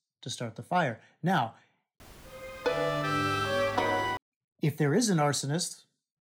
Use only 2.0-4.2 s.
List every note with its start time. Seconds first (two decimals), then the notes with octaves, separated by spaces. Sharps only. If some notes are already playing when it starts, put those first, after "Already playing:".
2.20 C5 C6 D#6
2.66 D3 D4 B4 D5 E5 G#5
3.04 G#2 G4 E6
3.48 B3 A4 C#5
3.78 D#3 F#3 D#4 F4 G4 F#5 B5